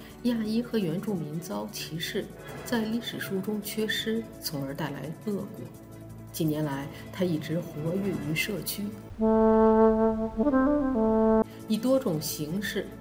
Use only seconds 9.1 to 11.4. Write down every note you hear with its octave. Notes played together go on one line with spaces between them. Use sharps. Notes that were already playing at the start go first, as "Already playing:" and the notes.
A3
A3
D4
C4
D4
C4
A3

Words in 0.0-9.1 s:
亚裔和原住民遭歧视，在历史书中缺失，从而带来恶果。近年来，他一直活跃于社区，